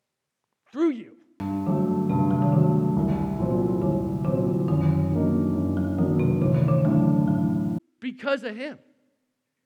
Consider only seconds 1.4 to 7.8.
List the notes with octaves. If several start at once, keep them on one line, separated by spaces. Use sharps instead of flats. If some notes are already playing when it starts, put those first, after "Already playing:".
Already playing: G2
D3 F#3 A3
G2 C3
F#3
D#3
D3 F#3 A3
C2
A#2 F#3 C4
C2 D3
A#2 D3 F#3 C4
F#2 D#3
D3 F#3 A#3 D#4
F#2 F#3
F#3
D3 D#3 F#3 A#3 D#4
C3
A1 D3
D#3
D3
A2 F#3 A3 D4
A1 F#3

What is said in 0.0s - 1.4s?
through you